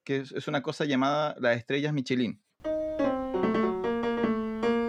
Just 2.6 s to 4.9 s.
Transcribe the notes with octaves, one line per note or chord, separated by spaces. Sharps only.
D#4
C#4
C4
F#3
A3
A3
F#3
A#3
A#3
A#3
A3
A#3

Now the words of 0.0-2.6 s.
que es, una cosa llamada las estrellas Michelin.